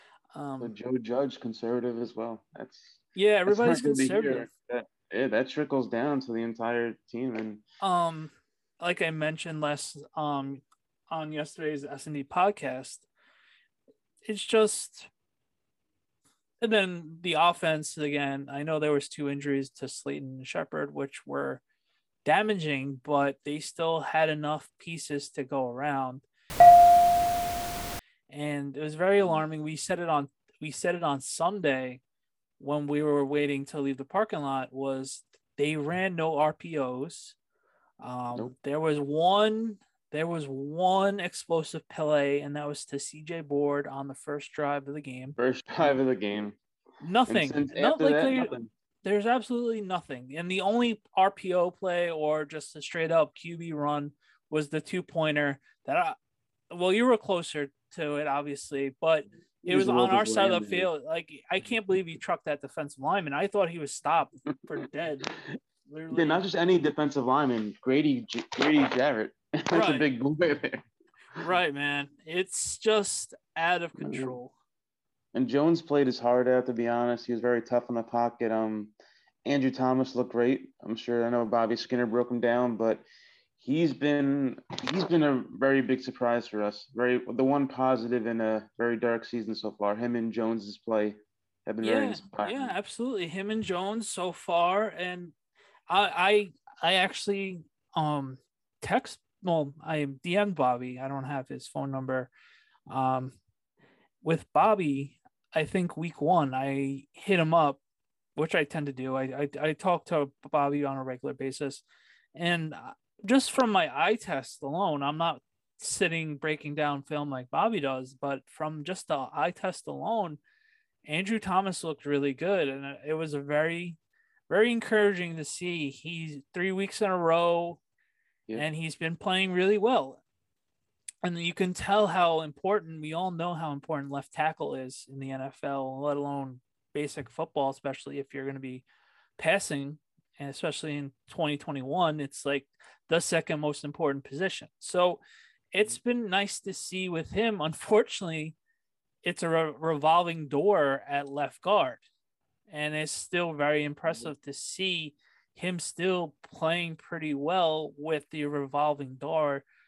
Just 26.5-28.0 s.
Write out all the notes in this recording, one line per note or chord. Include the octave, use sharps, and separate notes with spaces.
F5